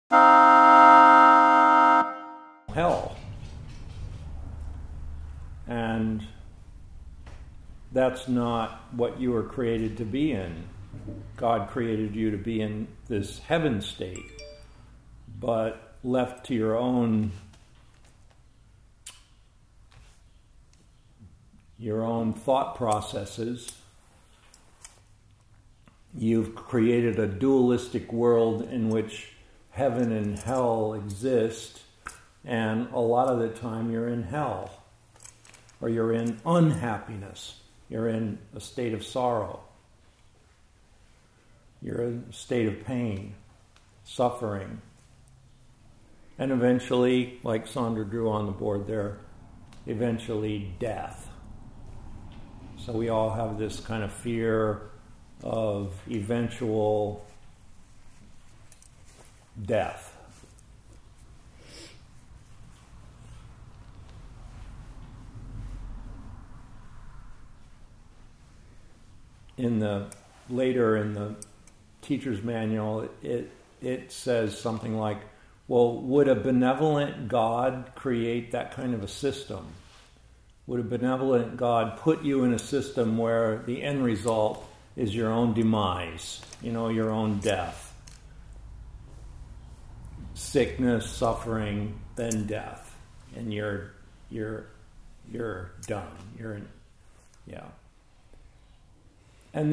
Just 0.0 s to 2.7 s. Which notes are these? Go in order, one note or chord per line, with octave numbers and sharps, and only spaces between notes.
C4 D#4 F5